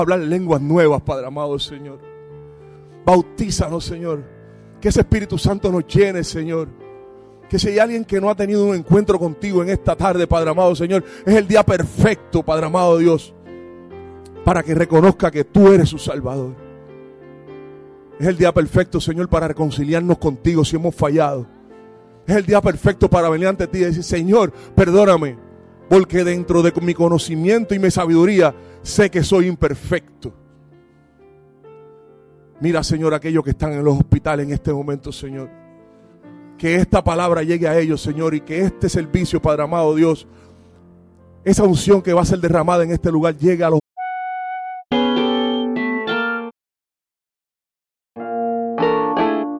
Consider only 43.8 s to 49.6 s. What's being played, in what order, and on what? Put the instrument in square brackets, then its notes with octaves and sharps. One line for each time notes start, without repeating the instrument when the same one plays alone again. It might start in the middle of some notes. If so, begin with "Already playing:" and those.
[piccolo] F#5
[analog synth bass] B3 [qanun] C#4 G#4 B4 [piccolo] G7
[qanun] G4 A4
[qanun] A3 [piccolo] B6
[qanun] A#3 G5 A5 [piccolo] F6
[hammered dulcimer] A#2 F5
[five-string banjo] E3 A4 A#4 [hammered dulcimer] D4 C#5
[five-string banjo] A3 E4 G#4